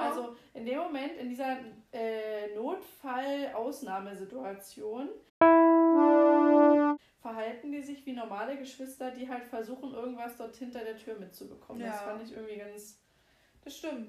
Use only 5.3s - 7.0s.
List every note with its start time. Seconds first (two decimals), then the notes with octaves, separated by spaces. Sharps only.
5.41 E4
5.93 D4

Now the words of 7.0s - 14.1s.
verhalten die sich wie normale Geschwister, die halt versuchen, irgendwas dort hinter der Tür mitzubekommen. Ja. Das fand ich irgendwie ganz das stimmt.